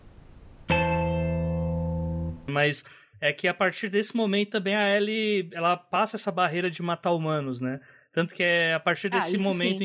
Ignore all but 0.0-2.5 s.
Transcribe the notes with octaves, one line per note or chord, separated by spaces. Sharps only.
E2 C5 A5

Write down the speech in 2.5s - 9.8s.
Mas é que a partir desse momento também a Ellie, ela passa essa barreira de matar humanos, né? Tanto que é a partir desse Ah, momento sim.